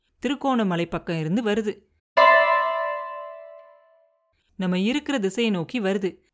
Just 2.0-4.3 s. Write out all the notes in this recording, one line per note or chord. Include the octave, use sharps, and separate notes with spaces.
D5 E5 B5 C6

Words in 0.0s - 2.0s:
திருக்கோணமலை பக்கம் இருந்து வருது.